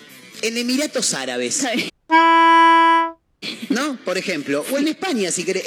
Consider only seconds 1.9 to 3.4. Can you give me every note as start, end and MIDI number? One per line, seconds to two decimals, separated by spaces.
2.12 3.07 64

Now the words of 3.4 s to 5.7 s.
¿No? Por ejemplo. O en España, si querés.